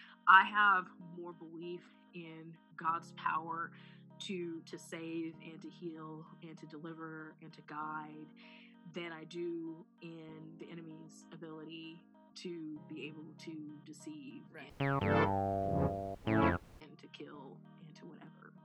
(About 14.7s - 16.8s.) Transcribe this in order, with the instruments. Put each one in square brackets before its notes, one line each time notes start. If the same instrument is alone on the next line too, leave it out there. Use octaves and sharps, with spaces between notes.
[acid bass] C#3
[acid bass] G2 [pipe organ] C#3 E3 A#3 D4 A4
[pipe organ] E2 C#3 F3
[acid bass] A2 [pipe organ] C#3 F3 A3 C#4 E4
[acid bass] F2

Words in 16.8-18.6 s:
and to kill and to whatever.